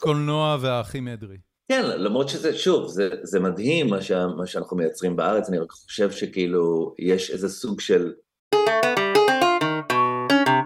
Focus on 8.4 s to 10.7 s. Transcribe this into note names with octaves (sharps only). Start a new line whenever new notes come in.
G#4
A3
B3
G3
G#4
C4
F4
D#3
B2
C#4
C3